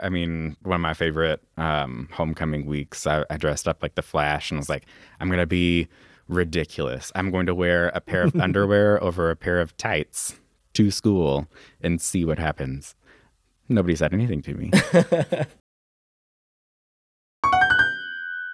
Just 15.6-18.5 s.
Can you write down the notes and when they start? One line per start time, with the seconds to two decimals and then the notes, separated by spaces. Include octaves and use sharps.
17.44 C#6
17.52 F#5
17.61 G6
17.70 F#6
17.79 G6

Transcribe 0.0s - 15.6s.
I mean, one of my favorite um, homecoming weeks. I, I dressed up like the Flash and was like, I'm gonna be ridiculous. I'm going to wear a pair of underwear over a pair of tights to school and see what happens. Nobody said anything to me,